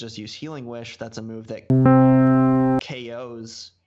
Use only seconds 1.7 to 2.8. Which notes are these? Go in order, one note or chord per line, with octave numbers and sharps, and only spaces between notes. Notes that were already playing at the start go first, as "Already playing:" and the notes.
Already playing: C3
C4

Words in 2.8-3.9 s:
KOs